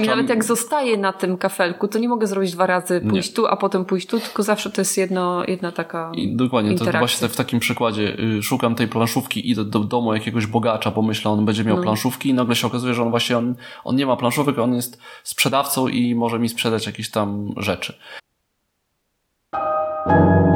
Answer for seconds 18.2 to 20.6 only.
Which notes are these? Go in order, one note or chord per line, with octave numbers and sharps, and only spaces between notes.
D#5 G5 D#6
F#1 G2 E3 F#4 G#5 G#6